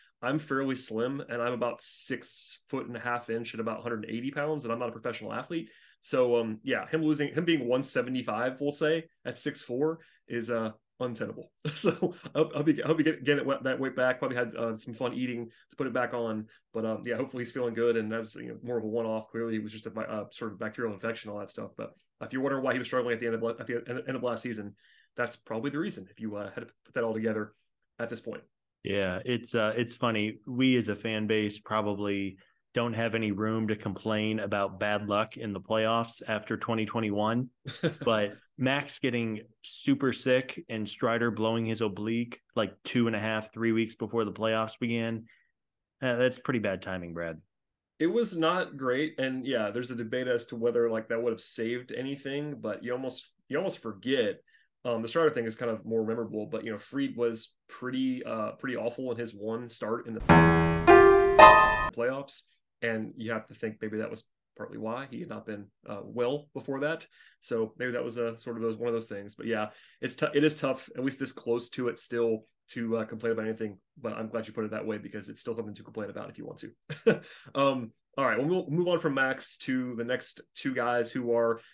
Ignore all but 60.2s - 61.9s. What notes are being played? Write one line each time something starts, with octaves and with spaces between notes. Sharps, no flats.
E2
F4 G4
D#5 A5 B5 C6 D#6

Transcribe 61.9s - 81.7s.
playoffs, and you have to think maybe that was partly why he had not been uh, well before that. So maybe that was a sort of those one of those things. But yeah, it's t- it is tough, at least this close to it, still to uh, complain about anything. But I'm glad you put it that way because it's still something to complain about if you want to. um, all right, well, move on from Max to the next two guys who are